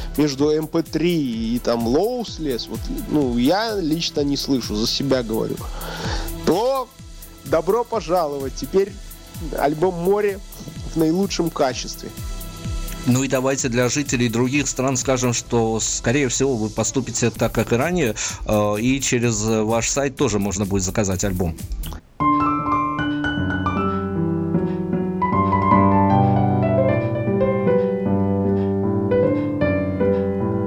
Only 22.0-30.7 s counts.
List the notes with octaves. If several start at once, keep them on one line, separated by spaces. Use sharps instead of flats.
D3 C6
E6
D6
D3
C6
D6
D3 F#6
F#6
F#2
F#6
D6
G3 E6
E3
F#3
F#3
B5
G2 C6
B5
C6
G2 B5
A5
B2 G5
F#5
B2
E5
C5
A2 D5
D5
G3
C5
F#3 B4
G2
G3
A2
B4
D3 C5
F#2 D5
G3 B4
A2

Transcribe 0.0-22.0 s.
между MP3 эм и там Lossless, вот, ну, я лично не слышу, за себя говорю, то добро пожаловать. Теперь альбом «Море» в наилучшем качестве. Ну и давайте для жителей других стран скажем, что, скорее всего, вы поступите так, как и ранее, э, и через ваш сайт тоже можно будет заказать альбом.